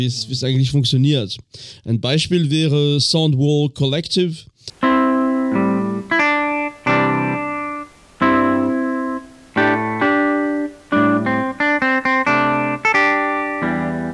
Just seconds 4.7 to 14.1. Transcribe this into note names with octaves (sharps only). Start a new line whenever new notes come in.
C4 E4
A2 G3
E4
D4
C3 E3 G3 D4
G2 G3 C4 E4
A2 A3 D4 G4
D4 G4
A2 G3 D4
C4
D4
C4
C4
C3 A3 D4
A4
D4 G4
E2 E3 G3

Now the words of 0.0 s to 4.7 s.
wie es, eigentlich funktioniert. Ein Beispiel wäre Soundwall Collective.